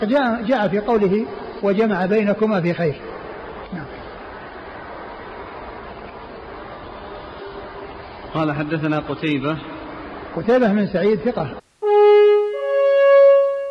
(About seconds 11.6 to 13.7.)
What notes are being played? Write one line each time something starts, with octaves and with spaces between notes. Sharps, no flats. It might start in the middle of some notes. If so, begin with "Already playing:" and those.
G#4
C#5